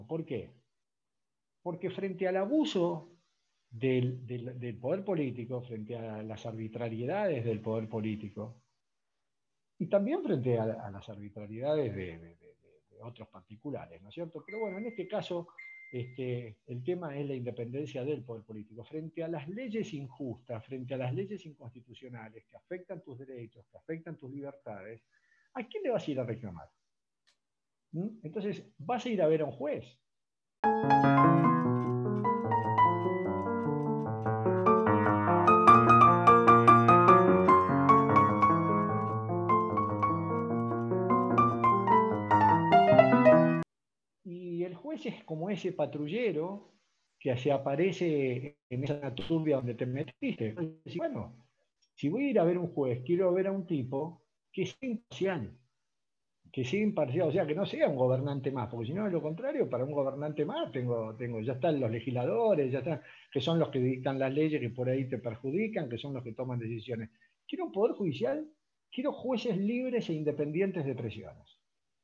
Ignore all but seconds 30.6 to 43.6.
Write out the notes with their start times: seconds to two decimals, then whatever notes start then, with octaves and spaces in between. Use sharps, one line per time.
30.64 A3 G#5
30.83 C#3
30.90 G#5
31.04 C#3
31.17 C6
31.24 E3
31.44 B3 C6
31.65 B2
31.84 B2
32.05 G#3
32.24 A#3 B5
32.44 A2
32.51 A#5
32.65 A2
32.78 B5
32.85 F3
33.05 F#3
33.25 G2
33.46 A#3
33.65 D3
33.86 A3
34.06 A2
34.26 A2
34.46 F#3
34.66 A3 D6
34.86 G#2
35.06 G#2
35.27 F3
35.47 A3 D#6
35.67 A#2 D6
35.74 D#6
35.87 A#2 D#6
36.01 D6
36.07 F3
36.27 A#3 D6
36.47 A#2 D6
36.68 A#2 D6
36.88 F3 D#6
37.08 F#3 D6
37.28 F#2
37.48 F#2 C6
37.69 C#3
37.89 A3 C#6
38.09 G#2
38.16 C#6
38.29 G#2
38.42 C#6
38.49 E3
38.69 G#3
38.89 A2
39.09 A2
39.29 F3
39.49 A3 C6
39.70 G#2
39.77 C#6
39.89 G#2
40.03 C#6
40.09 E3
40.30 A#3
40.50 A#2
40.71 A#2
40.91 F#3
41.10 B3 C6
41.30 A#2
41.38 D6
41.51 A#2
41.64 C6
41.72 G3
41.87 A#5
41.90 A3 B5
42.11 G#2
42.31 G#2 A#5
42.41 A5
42.49 E3 A#5
42.71 G3 F5
42.87 C3 D#5
42.99 E5
43.12 B3
43.25 D#5
43.32 E3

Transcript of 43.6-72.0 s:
Y el juez es como ese patrullero que se aparece en esa turbia donde te metiste. Bueno, si voy a ir a ver un juez, quiero ver a un tipo que sea imparcial, que sea imparcial, o sea, que no sea un gobernante más, porque si no, de lo contrario, para un gobernante más, tengo, tengo, ya están los legisladores, ya están, que son los que dictan las leyes que por ahí te perjudican, que son los que toman decisiones. Quiero un poder judicial, quiero jueces libres e independientes de presiones.